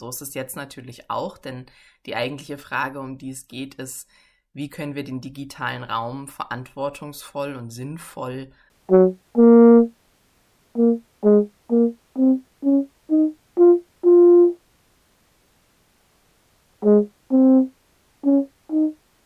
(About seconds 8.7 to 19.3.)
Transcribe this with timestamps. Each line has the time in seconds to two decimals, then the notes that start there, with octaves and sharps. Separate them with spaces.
8.91 F#3
9.37 A#3
10.77 A#3
11.24 G#3
11.71 A#3
12.17 C4
12.64 C#4
13.10 D#4
13.58 F4
14.04 F4
16.84 G#3
17.31 C4
18.25 C#4
18.71 D#4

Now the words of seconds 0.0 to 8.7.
So ist es jetzt natürlich auch, denn die eigentliche Frage, um die es geht, ist, wie können wir den digitalen Raum verantwortungsvoll und sinnvoll